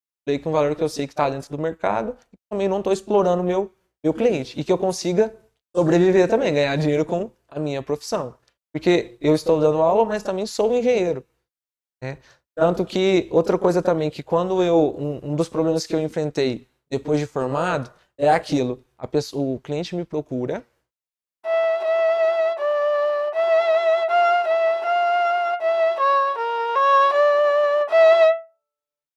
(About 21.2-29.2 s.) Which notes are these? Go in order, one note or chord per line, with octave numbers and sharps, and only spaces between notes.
E5
E5
D5
E5
F5
E5
F5
E5
C#5
A#4
C#5
D5
E5